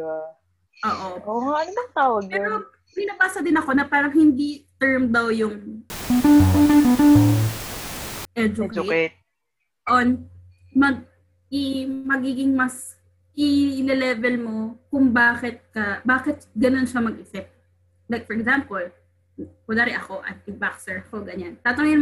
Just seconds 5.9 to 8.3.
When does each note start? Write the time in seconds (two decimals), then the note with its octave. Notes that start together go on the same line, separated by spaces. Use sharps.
6.10 B3
6.24 D4
6.39 F#2
6.54 D4
6.69 D4
6.85 B3
6.99 D4
7.15 A2